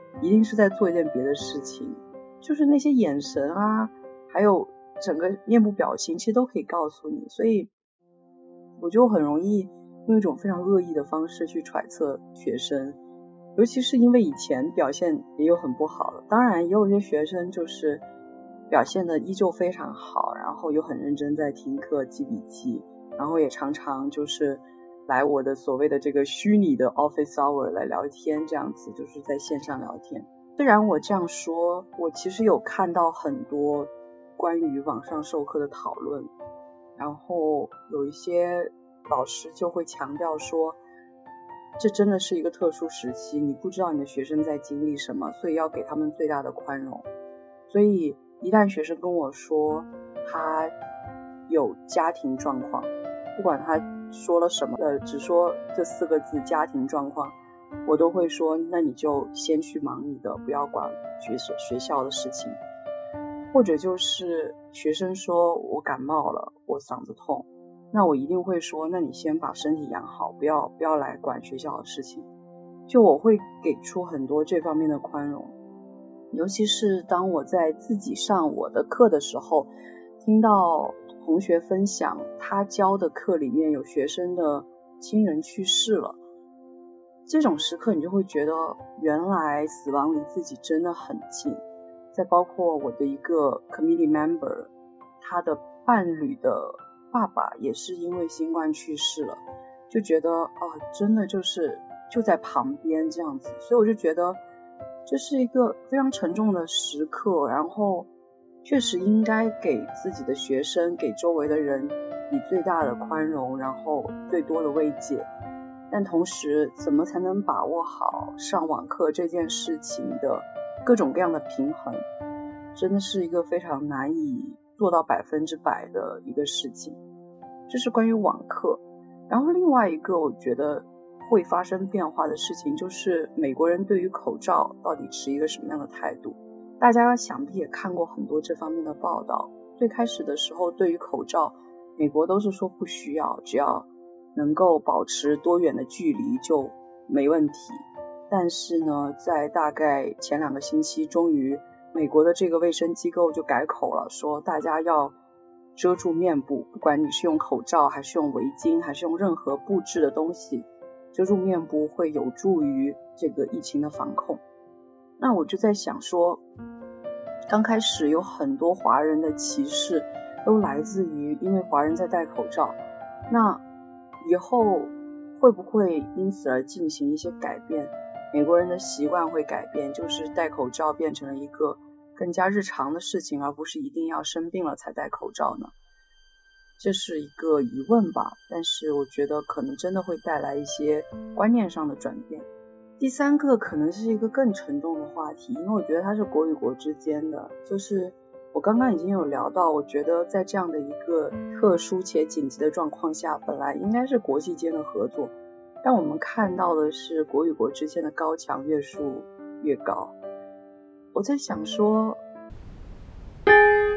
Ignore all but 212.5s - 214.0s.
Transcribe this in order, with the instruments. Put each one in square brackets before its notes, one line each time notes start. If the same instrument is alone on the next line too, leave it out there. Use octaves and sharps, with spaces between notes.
[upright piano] G#4 [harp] G5 A6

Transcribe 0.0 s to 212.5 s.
一定是在做一件别的事情，就是那些眼神啊，还有整个面部表情，其实都可以告诉你。所以我就很容易用一种非常恶意的方式去揣测学生。尤其是因为以前表现也有很不好的，当然也有一些学生就是表现的依旧非常好，然后又很认真在听课记笔记，然后也常常就是 来我的所谓的这个虚拟的 office hour 来聊天，这样子就是在线上聊天。虽然我这样说，我其实有看到很多关于网上授课的讨论，然后有一些老师就会强调说。这真的是一个特殊时期，你不知道你的学生在经历什么，所以要给他们最大的宽容。所以一旦学生跟我说他有家庭状况，不管他说了什么，呃，只说这四个字家庭状况，我都会说，那你就先去忙你的，不要管学学学校的事情。或者就是学生说我感冒了，我嗓子痛。那我一定会说，那你先把身体养好，不要不要来管学校的事情。就我会给出很多这方面的宽容，尤其是当我在自己上我的课的时候，听到同学分享他教的课里面有学生的亲人去世了，这种时刻你就会觉得原来死亡离自己真的很近。再包括我的一个 committee member，他的伴侣的。爸爸也是因为新冠去世了，就觉得啊，真的就是就在旁边这样子，所以我就觉得这是一个非常沉重的时刻，然后确实应该给自己的学生、给周围的人以最大的宽容，然后最多的慰藉。但同时，怎么才能把握好上网课这件事情的各种各样的平衡，真的是一个非常难以做到百分之百的一个事情。这是关于网课。然后另外一个我觉得会发生变化的事情，就是美国人对于口罩到底持一个什么样的态度？大家想必也看过很多这方面的报道。最开始的时候，对于口罩，美国都是说不需要，只要能够保持多远的距离就没问题。但是呢，在大概前两个星期，终于美国的这个卫生机构就改口了，说大家要遮住面部，不管你是用口罩还是用围巾还是用任何布置的东西，遮住面部会有助于这个疫情的防控。那我就在想说，刚开始有很多华人的歧视都来自于因为华人在戴口罩，那以后会不会因此而进行一些改变？美国人的习惯会改变，就是戴口罩变成了一个更加日常的事情，而不是一定要生病了才戴口罩呢？这是一个疑问吧，但是我觉得可能真的会带来一些观念上的转变。第三个可能是一个更沉重的话题，因为我觉得它是国与国之间的，就是我刚刚已经有聊到，我觉得在这样的一个特殊且紧急的状况下，本来应该是国际间的合作。但我们看到的是国与国之间的高墙越筑越高。我在想说，